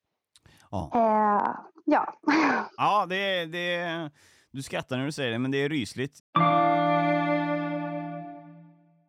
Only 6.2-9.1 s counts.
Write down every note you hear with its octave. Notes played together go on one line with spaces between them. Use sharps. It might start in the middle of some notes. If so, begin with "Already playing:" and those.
E3 D4 F5 D6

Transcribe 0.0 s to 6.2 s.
Ja, Eh, ja. ja det, det, du skrattar när du säger det, men det är rysligt.